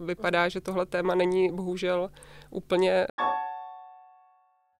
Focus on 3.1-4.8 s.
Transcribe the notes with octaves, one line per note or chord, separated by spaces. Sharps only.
C#5 F#5 A5 C#6 G#6 A6